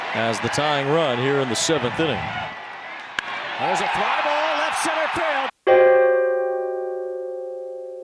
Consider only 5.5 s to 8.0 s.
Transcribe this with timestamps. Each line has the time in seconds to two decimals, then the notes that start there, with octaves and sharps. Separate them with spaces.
5.67 F#4 G4 C5 C#5 D#5 G5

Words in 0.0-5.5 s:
as the tying run here in the seventh inning. There's a fly ball, left center field.